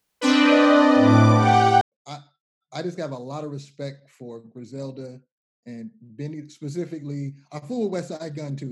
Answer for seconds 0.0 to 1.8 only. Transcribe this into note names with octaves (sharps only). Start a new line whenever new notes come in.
C4 D4 B4 D5 D#5
A2 D6
G4 F#5 G5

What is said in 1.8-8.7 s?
I I just have a lot of respect for Griselda and Benny specifically. I fool with Westside Gun too.